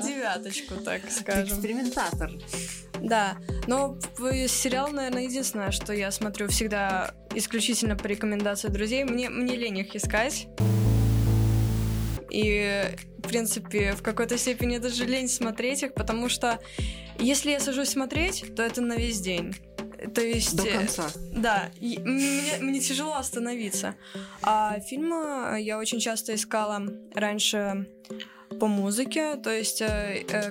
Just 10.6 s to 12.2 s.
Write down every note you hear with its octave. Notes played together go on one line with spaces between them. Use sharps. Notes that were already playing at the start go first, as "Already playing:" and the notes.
Already playing: A2 G3
A1
A2
A1